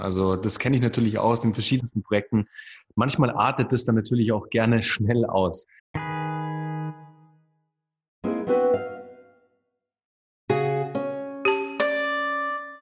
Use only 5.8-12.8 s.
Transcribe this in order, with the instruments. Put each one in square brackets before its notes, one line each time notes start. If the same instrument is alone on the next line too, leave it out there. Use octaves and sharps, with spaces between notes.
[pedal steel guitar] D#3 G#4 B4
[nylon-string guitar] G#3 A#3 C4 D#4 E4 G#4
B3 C4 D4 F#4 G#4 B4
F5
[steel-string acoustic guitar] C#3 F#4 G#4
C#4
[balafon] G4 A5
[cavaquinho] D5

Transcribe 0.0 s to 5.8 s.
Also das kenne ich natürlich aus den verschiedensten Projekten. Manchmal artet es dann natürlich auch gerne schnell aus.